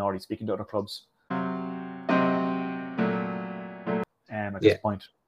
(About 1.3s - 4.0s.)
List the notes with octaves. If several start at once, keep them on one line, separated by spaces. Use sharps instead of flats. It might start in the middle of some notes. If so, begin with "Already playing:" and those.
Already playing: C3 F#3 C4 F5
C3 F#3 C4 D#5
A#2 F#3 A3
A#2 F#3 A3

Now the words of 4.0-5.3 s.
um, at yeah. this point.